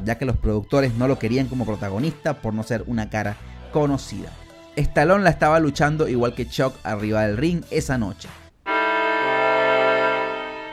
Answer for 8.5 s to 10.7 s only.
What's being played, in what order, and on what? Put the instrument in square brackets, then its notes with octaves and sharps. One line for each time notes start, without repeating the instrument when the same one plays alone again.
[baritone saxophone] G3 [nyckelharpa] D#4 A4 [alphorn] E4
[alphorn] C3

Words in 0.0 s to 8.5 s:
ya que los productores no lo querían como protagonista por no ser una cara conocida. Stallone la estaba luchando igual que Chuck arriba del ring esa noche,